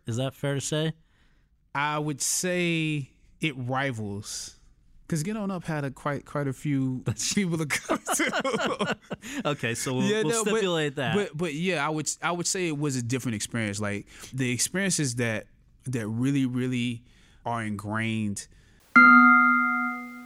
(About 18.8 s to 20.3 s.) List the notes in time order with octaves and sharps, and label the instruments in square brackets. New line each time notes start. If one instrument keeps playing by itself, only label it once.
[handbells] B3 D#6 F6 C7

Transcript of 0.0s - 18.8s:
Is that fair to say? I would say it rivals. Because Get On Up had a quite quite a few people to come to. okay, so we'll, yeah, we'll no, stipulate but, that. But but yeah, I would I would say it was a different experience. Like the experiences that that really really are ingrained